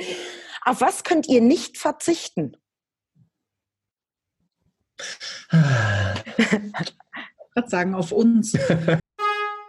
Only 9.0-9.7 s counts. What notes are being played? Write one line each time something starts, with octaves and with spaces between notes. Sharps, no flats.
G#4